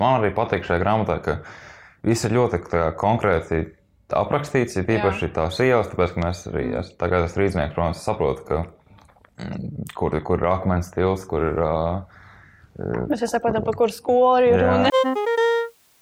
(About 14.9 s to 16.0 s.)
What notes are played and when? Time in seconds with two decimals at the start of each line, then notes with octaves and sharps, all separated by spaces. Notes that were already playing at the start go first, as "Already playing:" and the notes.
14.93 C5
15.04 C4
15.15 G#4
15.26 A#4
15.37 A#4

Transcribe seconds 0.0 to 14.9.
Man arī patīk šajā grāmatā, ka viss ir ļoti tā kā, konkrēti aprakstīts, ir īpaši tās ielas, tāpēc, ka mēs arī, es, tagad esmu rīznieks, protams, saprotu, ka mm, kur, kur ir akmens stils, kur ir uh, Mēs jau saprotam, par kuru skolu ir runa.